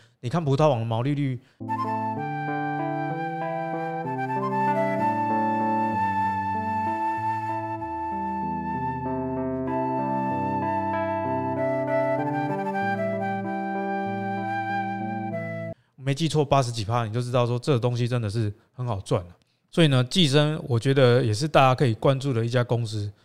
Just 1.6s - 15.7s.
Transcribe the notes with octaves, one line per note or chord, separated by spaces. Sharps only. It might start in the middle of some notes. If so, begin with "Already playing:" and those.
Already playing: A2 C4
A5
C6
A3 A5
D3 G5
D3
E4
E3
E4
E3
C3 A5
G5
A5
G3
C6
A5
D4
E5
A2 A5
A2
A2
G2
G2
A3
E4
A2
E4
E2 A5
G3
E2
C3
C3
C3
E4 A5
G3
G2
E4
E4
C3
D4 E5
D4 E5
D3 G5
A5
G5
G3 A5
G5
A5
G5
A2
E5
G3
G5
E4 G5
G3
A2
E4
G3
A2
E3 E5